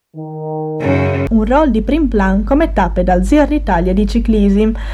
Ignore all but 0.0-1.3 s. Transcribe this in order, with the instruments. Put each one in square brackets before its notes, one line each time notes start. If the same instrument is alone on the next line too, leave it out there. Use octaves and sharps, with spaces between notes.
[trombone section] D#3
[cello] F#2 C#3